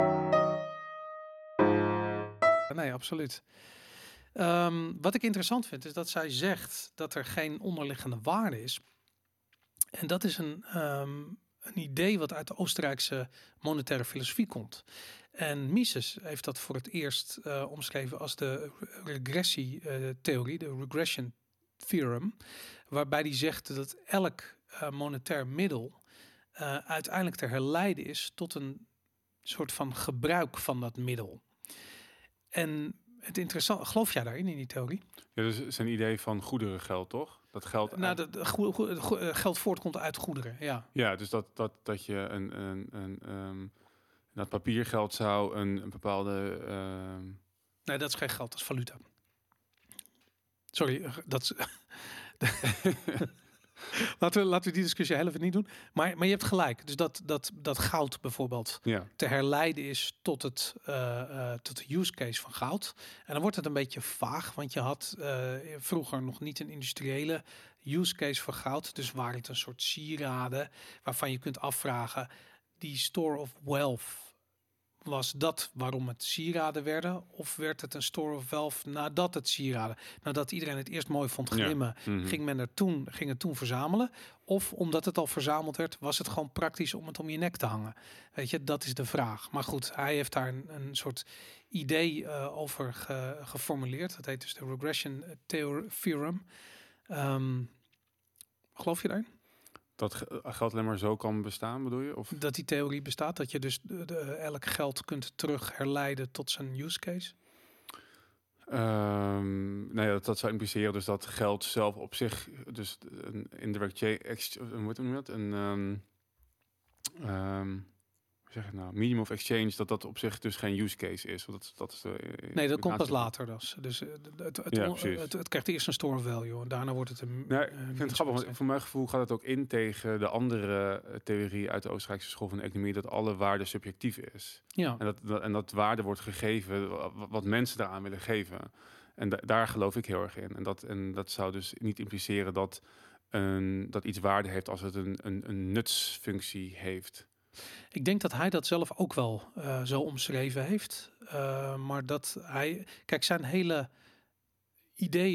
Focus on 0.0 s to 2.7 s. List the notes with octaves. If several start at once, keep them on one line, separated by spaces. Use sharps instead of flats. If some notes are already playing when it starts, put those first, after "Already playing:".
Already playing: F#2 D#3 F#3 E5
D#5
G#2 F3
E5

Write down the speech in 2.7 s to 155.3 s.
nee, absoluut. Um, wat ik interessant vind, is dat zij zegt dat er geen onderliggende waarde is. En dat is een, um, een idee wat uit de Oostenrijkse monetaire filosofie komt. En Mises heeft dat voor het eerst uh, omschreven als de regressietheorie, uh, de regression theorem, waarbij hij zegt dat elk uh, monetair middel uiteindelijk te herleiden is tot een soort van gebruik van dat middel. En het interessant, geloof jij daarin in die theorie? Ja, dus zijn idee van goederengeld, toch? Dat geld. Nou, dat go go go geld voortkomt uit goederen, ja. Ja, dus dat, dat, dat je een, een, een um, dat papiergeld zou een, een bepaalde. Um... Nee, dat is geen geld, dat is valuta. Sorry, dat is. laten, we, laten we die discussie heel even niet doen. Maar, maar je hebt gelijk. Dus dat, dat, dat goud bijvoorbeeld ja. te herleiden is tot, het, uh, uh, tot de use case van goud. En dan wordt het een beetje vaag. Want je had uh, vroeger nog niet een industriële use case voor goud. Dus waar het een soort sieraden waarvan je kunt afvragen... die store of wealth was dat waarom het sieraden werden? Of werd het een store of wealth nadat het sieraden? Nadat iedereen het eerst mooi vond glimmen, ja. mm -hmm. ging men er toen, ging het toen verzamelen? Of omdat het al verzameld werd, was het gewoon praktisch om het om je nek te hangen? Weet je, dat is de vraag. Maar goed, hij heeft daar een, een soort idee uh, over ge, geformuleerd. Dat heet dus de regression theorem. Um, geloof je daarin? Dat geld alleen maar zo kan bestaan, bedoel je? Of? Dat die theorie bestaat, dat je dus de, de, elk geld kunt terug herleiden tot zijn use case? Um, nee, dat, dat zou impliceren dus dat geld zelf op zich, dus een indirect exchange, hoe noem je dat? Een, um, um, zeg het nou, medium of exchange, dat dat op zich dus geen use case is. Want dat, dat is de, eh, Nee, dat komt pas later. Dus, dus eh, het, het, Ja, het, precies. het, het krijgt eerst een store value en daarna wordt het een. Nee, eh, ik vind het grappig, want voor mijn gevoel gaat het ook in tegen de andere theorie uit de Oostenrijkse school van de economie, dat alle waarde subjectief is. Ja, En dat, dat- en dat waarde wordt gegeven, wa- wat mensen daaraan willen geven. En da- daar geloof ik heel erg in. En dat, en dat zou dus niet impliceren dat, een, dat iets waarde heeft als het een, een, een nutsfunctie heeft. Ik denk dat hij dat zelf ook wel eh, zo omschreven heeft. Eh, maar dat hij. Kijk, zijn hele idee